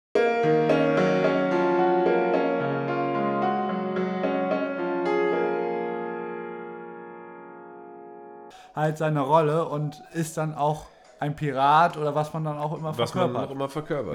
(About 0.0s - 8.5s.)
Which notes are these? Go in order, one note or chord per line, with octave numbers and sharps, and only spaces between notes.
A#3
D#3
C#4
F#3
C#4
F3
F#4
A#3
C#4
C#3
F4
G#3
F#4
F#3
F#3
C#4
C#4
F3
G#4
A#3